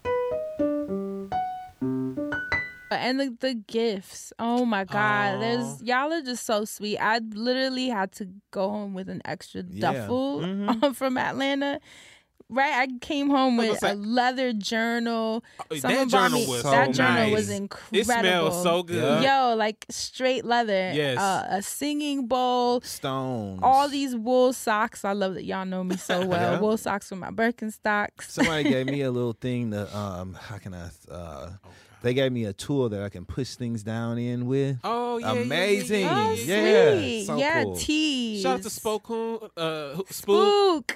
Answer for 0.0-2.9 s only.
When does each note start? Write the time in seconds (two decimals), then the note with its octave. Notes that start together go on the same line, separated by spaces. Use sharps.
0.05 B4
0.31 D#5
0.59 D4
0.88 G3
1.32 F#5
1.82 C3
2.17 D4
2.32 F#6
2.52 B6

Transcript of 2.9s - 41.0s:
And the, the gifts. Oh my God. There's y'all are just so sweet. I literally had to go home with an extra Yeah. duffel Mm-hmm. from Atlanta. Right, I came home with gonna a leather journal. Oh, Someone that bought journal me- was that so journal was incredible. It smells so good. Yo, like straight leather. Yes. uh, a singing bowl. Stones. All these wool socks. I love that y'all know me so well. Yeah. Wool socks with my Birkenstocks. Somebody gave me a little thing to um how can I uh they gave me a tool that I can push things down in with. Oh yeah, yeah, yeah, Amazing. yeah, Oh, yeah, Yeah, sweet. so yeah, cool. teas. Shout out to Spookhoon, uh, Spook, Spook.